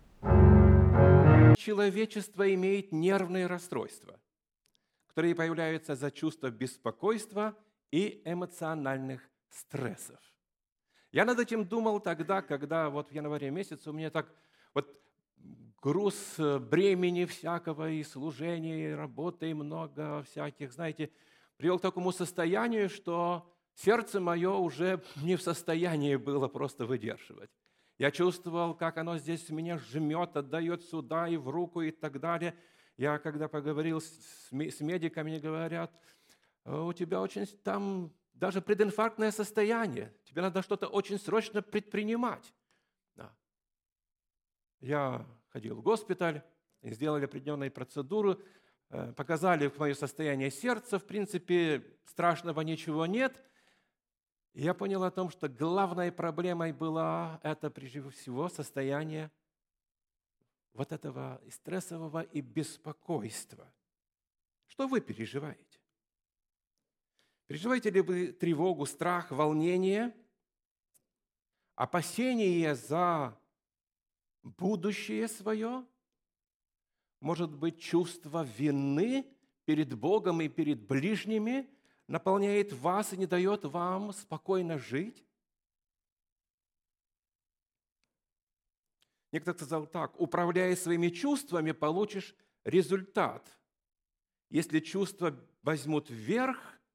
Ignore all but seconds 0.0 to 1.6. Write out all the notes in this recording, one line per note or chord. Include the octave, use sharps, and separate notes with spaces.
C#2 F#2
F#2 C#3
A#2 D#3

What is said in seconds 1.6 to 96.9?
человечества имеет нервные расстройства, которые появляются за чувство беспокойства и эмоциональных стрессов. Я над этим думал тогда, когда вот в январе месяце у меня так вот груз бремени всякого и служения, и работы, и много всяких, знаете, привел к такому состоянию, что сердце мое уже не в состоянии было просто выдерживать. Я чувствовал, как оно здесь меня жмет, отдает сюда и в руку и так далее. Я, когда поговорил с медиками, говорят, «Э, у тебя очень там даже прединфарктное состояние, тебе надо что-то очень срочно предпринимать. Да. Я ходил в госпиталь, сделали определенные процедуры, э, показали мое состояние сердца, в принципе, страшного ничего нет– я понял о том, что главной проблемой была это, прежде всего, состояние вот этого стрессового и беспокойства. Что вы переживаете? Переживаете ли вы тревогу, страх, волнение, опасение за будущее свое? Может быть, чувство вины перед Богом и перед ближними наполняет вас и не дает вам спокойно жить? Некто сказал так, управляя своими чувствами, получишь результат. Если чувства возьмут вверх,